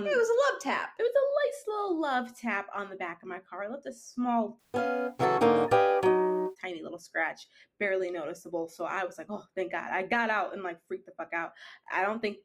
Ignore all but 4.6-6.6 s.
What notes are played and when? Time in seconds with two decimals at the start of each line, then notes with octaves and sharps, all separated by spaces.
4.74 B3 C#4 F5
5.19 C#3 E3 F#3 C#4 F#4 A4
5.41 G#2 D3 A#3 C#4 D#4
5.71 G4 B4 D5 D#5 F5 G#5
6.03 F#3 D#4